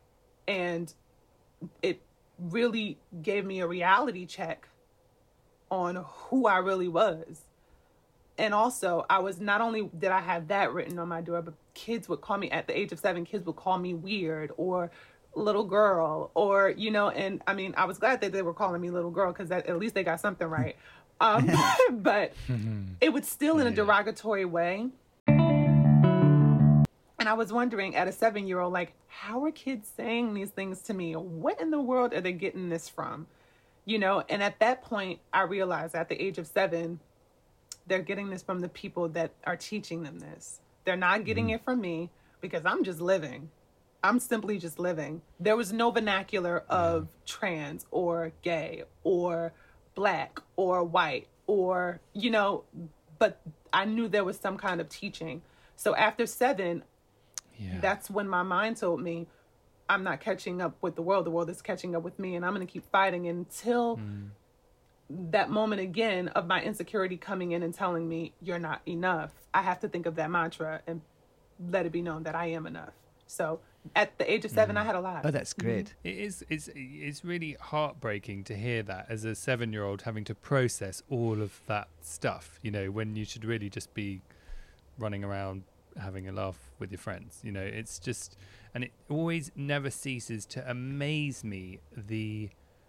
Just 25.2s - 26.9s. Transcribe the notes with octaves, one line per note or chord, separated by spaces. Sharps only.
D2 D4
E4
D2 D4
D2
D2
F#3 E4
D3
D2
D2